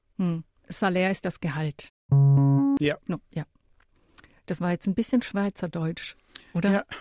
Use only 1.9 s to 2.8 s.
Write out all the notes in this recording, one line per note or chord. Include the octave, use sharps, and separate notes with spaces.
C#3
C#4